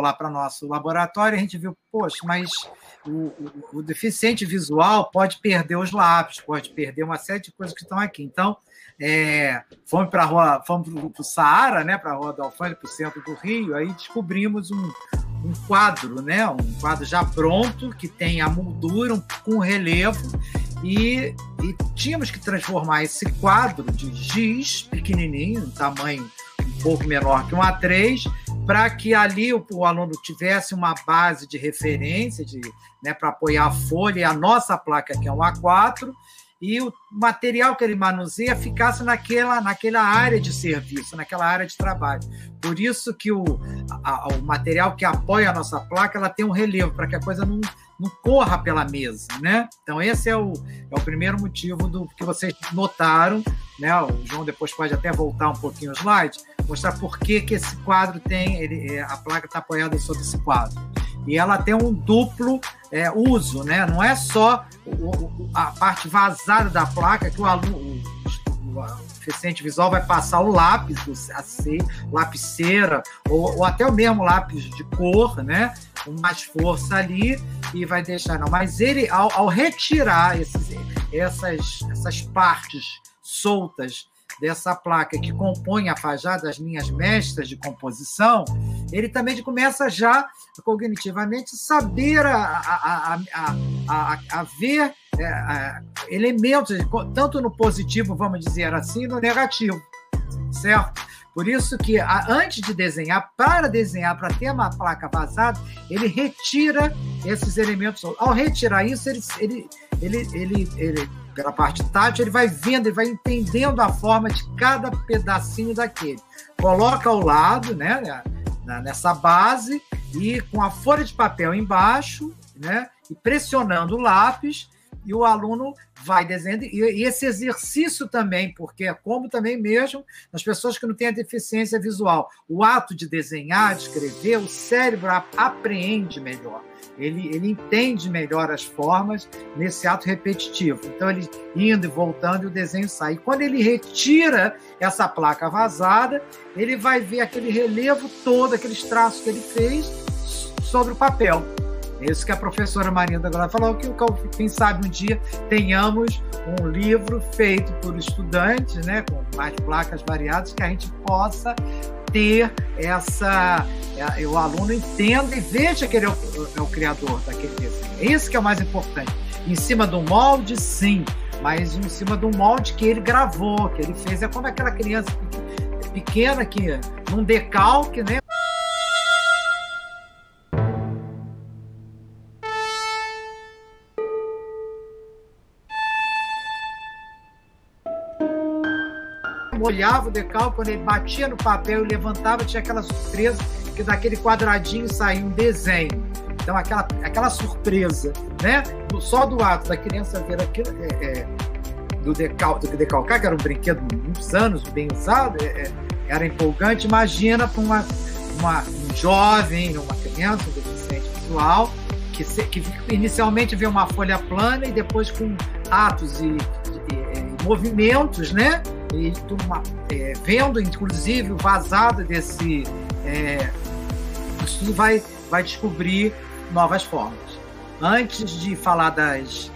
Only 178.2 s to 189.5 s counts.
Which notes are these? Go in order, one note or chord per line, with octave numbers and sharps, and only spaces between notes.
E5 F5
D#2 A2
A4
A4
A5
E5
D#4
G6
F6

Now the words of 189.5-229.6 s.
molhava o decalque, quando ele batia no papel e levantava, tinha aquela surpresa que daquele quadradinho saía um desenho. Então, aquela, aquela surpresa, né? Só do ato da criança ver aquilo, é, é, do, decal, do decalcar, que era um brinquedo muitos anos, bem usado, é, é era empolgante. Imagina para uma, uma, um jovem, uma criança, um deficiente visual, que, se, que inicialmente vê uma folha plana e depois com atos e, movimentos, né? E uma, é, vendo, inclusive, o vazado desse é, estudo vai, vai descobrir novas formas. Antes de falar das,